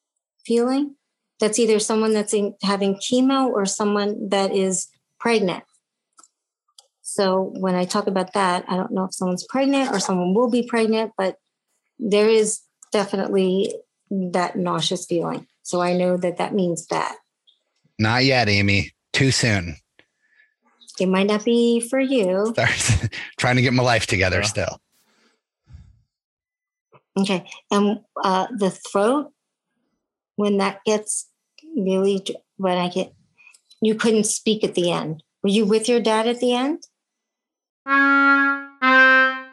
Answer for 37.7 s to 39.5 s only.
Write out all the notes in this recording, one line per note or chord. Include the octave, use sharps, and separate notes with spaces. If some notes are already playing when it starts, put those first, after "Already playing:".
C#4
C4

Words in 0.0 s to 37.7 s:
feeling, that's either someone that's in, having chemo or someone that is pregnant. So when I talk about that, I don't know if someone's pregnant or someone will be pregnant, but there is definitely that nauseous feeling. So I know that that means that. not yet, Amy. Too soon. It might not be for you. Start trying to get my life together Yeah. still. Okay. And uh, the throat, when that gets really, when I get, you couldn't speak at the end. Were you with your dad at the end?